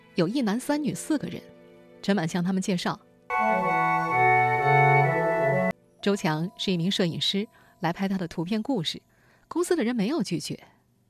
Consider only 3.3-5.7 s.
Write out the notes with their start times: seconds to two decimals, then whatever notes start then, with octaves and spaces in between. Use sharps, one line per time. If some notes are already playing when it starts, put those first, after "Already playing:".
Already playing: B4 F#5 A5 C#6
3.39 A3
3.51 F#3
3.62 E3 B4 F#5 A5 C#6
4.10 B2 F#4 A4 F#5
4.57 C#3 F#4 A4 F#5
5.04 E3 F#4 A4 E5
5.16 E3
5.27 E3
5.39 C#3
5.51 F#3 F#4 A4 E5